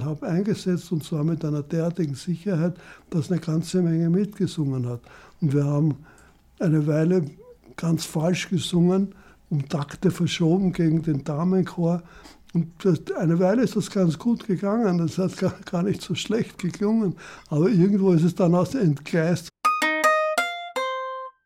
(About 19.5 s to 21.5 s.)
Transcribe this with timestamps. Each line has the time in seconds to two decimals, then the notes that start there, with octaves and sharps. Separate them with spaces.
19.65 D#6
19.82 D#4
20.04 D#5
20.38 F5
20.76 C5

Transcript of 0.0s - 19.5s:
habe eingesetzt und zwar mit einer derartigen Sicherheit, dass eine ganze Menge mitgesungen hat. Und wir haben eine Weile ganz falsch gesungen, um Takte verschoben gegen den Damenchor. Und eine Weile ist das ganz gut gegangen, das hat gar nicht so schlecht geklungen. Aber irgendwo ist es dann aus entgleist